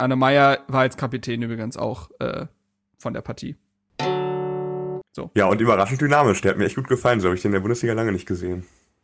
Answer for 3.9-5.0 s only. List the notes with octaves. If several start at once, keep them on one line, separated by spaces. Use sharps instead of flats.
D3 F#3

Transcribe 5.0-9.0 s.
Ja, und überraschend dynamisch. Der hat mir echt gut gefallen. So habe ich den in der Bundesliga lange nicht gesehen.